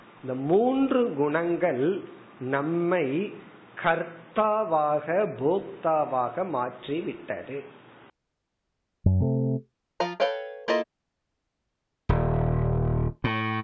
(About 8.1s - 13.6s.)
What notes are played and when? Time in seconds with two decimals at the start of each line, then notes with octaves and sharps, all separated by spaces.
9.06 F#2
9.20 C3 A3 C4
10.00 F3 F4 F5 A#5
10.20 A4 B4 C#5 F5 G5
10.68 A#3 E4 F4 A4 D#5
12.09 D#1
13.24 A2